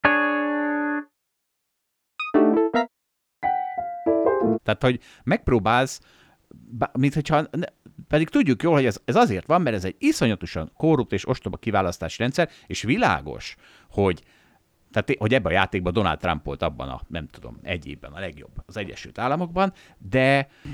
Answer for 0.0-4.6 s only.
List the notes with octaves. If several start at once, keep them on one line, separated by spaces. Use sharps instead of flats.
D4 G#4 C#5
D#6
A3 D4 D#4 F#4 G4
E4 A4
A#3 B3 E5 F5 A#5 B6
F#5 G5 B6
F5
E4 A4 D5
G4 G#4 C5
A2 A3 A#3 F4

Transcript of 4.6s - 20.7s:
Tehát, hogy megpróbálsz, mint hogyha, pedig tudjuk jól, hogy ez, ez azért van, mert ez egy iszonyatosan korrupt és ostoba kiválasztási rendszer, és világos, hogy tehát, hogy ebben a játékban Donald Trump volt abban a, nem tudom, egy évben a legjobb az Egyesült Államokban, de